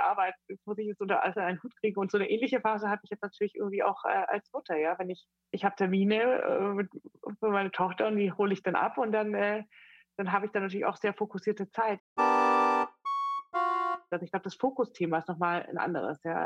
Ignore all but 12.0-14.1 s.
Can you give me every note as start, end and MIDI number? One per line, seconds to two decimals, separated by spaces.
12.18 12.83 59
12.18 12.83 62
12.18 12.83 67
12.18 12.83 70
12.18 12.83 81
12.18 12.83 86
13.06 13.38 85
13.54 13.94 65
13.54 13.94 66
13.54 13.94 77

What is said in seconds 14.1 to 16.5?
Also ich glaube, das Fokusthema ist nochmal ein anderes, ja.